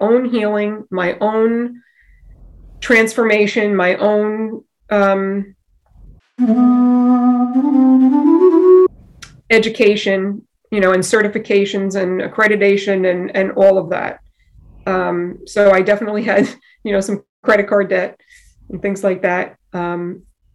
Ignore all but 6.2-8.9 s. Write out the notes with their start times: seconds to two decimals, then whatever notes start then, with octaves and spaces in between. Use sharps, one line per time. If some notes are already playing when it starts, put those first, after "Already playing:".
6.39 B3
6.47 A3
6.55 B3
7.53 C4
7.63 D4
7.72 C4
8.00 C4
8.10 D4
8.25 E4
8.39 F#4
8.50 E4
8.61 F#4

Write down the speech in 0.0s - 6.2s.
own healing, my own transformation, my own um,